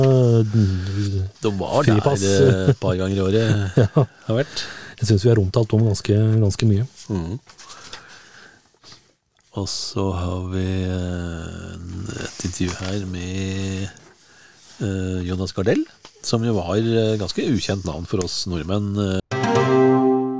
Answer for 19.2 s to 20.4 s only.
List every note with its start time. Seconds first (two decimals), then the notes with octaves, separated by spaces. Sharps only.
19.31 C3
19.43 A#3
19.55 C3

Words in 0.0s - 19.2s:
De var Fripass. der et par ganger i året, har vært. Jeg syns vi har omtalt dem ganske, ganske mye. Og så har vi eh, et intervju her med eh, Jonas Gardell, som jo var eh, ganske ukjent navn for oss nordmenn